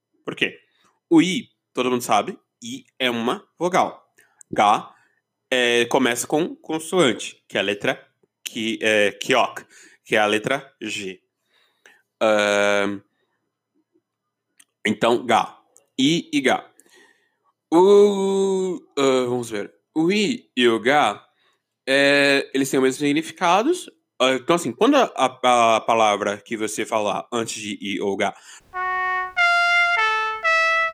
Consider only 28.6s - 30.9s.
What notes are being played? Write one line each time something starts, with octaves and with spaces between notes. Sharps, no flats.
F#4
F5
A4
E5